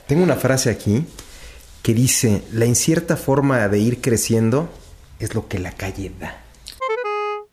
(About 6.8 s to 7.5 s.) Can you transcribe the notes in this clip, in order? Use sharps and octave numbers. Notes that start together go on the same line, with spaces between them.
C5
A4
B4
G#4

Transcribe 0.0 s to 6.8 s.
Tengo una frase aquí que dice, la incierta forma de ir creciendo es lo que la calle da.